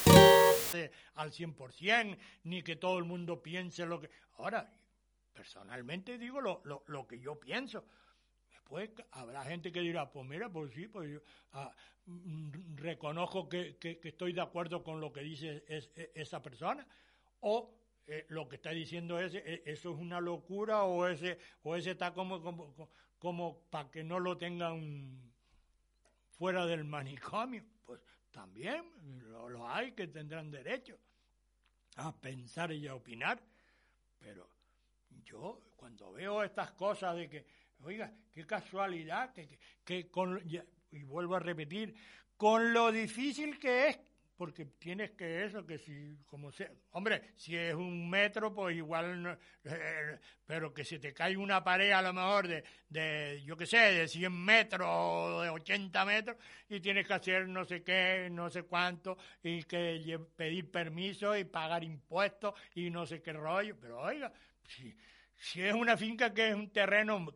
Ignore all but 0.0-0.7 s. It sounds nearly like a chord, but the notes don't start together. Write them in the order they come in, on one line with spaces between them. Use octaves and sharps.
A#4 D5 C#5 G4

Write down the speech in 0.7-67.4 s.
de- al 100%, ni que todo el mundo piense lo que... Ahora, personalmente digo lo, lo, lo que yo pienso. Después habrá gente que dirá, pues mira, pues sí, pues ah, mm, reconozco que, que- estoy de acuerdo con lo que dice es- e- esa persona. O eh, lo que está diciendo es, eh, eso es una locura o ese, o ese está como, como, como para que no lo tengan fuera del manicomio. Pues también lo, hay que tendrán derecho a pensar y a opinar. Pero yo cuando veo estas cosas de que, oiga, qué casualidad, que, que, que y vuelvo a repetir, con lo difícil que es, porque tienes que eso, que si, como sea, hombre, si es un metro, pues igual, no- eh, pero que se te cae una pared a lo mejor de, de yo qué sé, de 100 metros o de 80 metros, y tienes que hacer no sé qué, no sé cuánto, y que pedir permiso y pagar impuestos y no sé qué rollo, pero oiga, si, si es una finca que es un terreno